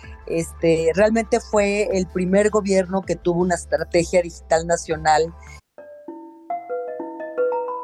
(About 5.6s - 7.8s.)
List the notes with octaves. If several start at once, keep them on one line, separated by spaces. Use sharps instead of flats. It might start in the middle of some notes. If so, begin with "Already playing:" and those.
D5
E4
F5
B4
D#5
E4
D#5
B4
A#5
B5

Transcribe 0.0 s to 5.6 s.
este, realmente fue el primer gobierno que tuvo una estrategia digital nacional